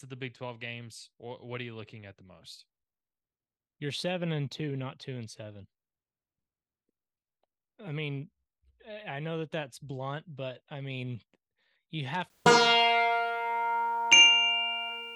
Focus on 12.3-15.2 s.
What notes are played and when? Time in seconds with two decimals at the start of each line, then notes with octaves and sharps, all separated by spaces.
12.46 A#3
14.12 D7 F7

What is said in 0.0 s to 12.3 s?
of the Big 12 games, or what are you looking at the most? You're seven and two, not two and seven. I mean, I- know that that's blunt, but I mean, you have